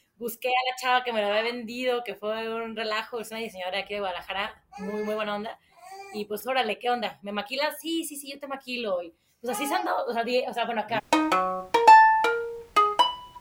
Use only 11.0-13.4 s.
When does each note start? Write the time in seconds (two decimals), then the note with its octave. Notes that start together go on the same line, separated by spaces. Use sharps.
11.13 D#4
11.32 F#3
11.74 A#4
11.87 A5
12.24 A#4
12.76 G#4
12.99 B5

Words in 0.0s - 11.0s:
busqué a la chava que me lo había vendido, que fue un relajo, es una diseñadora aquí de Guadalajara, muy, muy buena onda. Y pues, órale, ¿qué onda? ¿Me maquilas? Sí, sí, sí, yo te maquilo. Y pues así se han dado, o sea, die- o sea, bueno, acá.